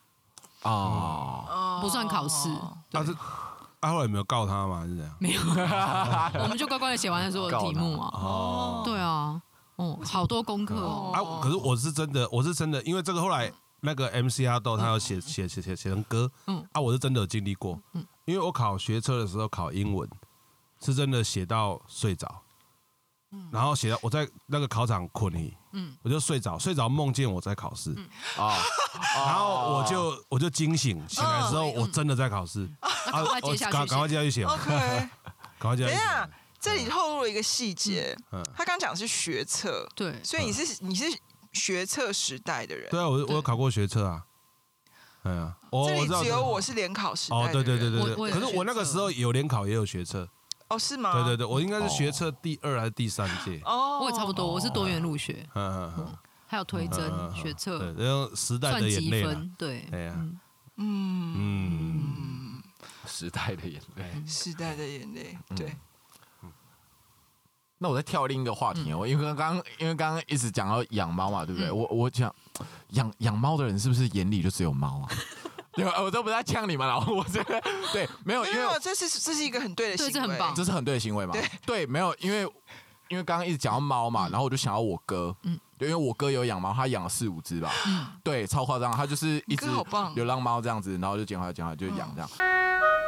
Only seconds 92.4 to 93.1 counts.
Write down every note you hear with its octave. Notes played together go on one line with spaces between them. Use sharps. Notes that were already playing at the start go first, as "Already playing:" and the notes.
Already playing: F#4
D#5